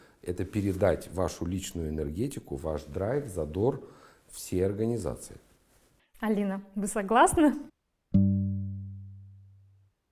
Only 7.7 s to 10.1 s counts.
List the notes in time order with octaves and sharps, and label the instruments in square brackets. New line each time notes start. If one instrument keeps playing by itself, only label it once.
[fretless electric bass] G2 G3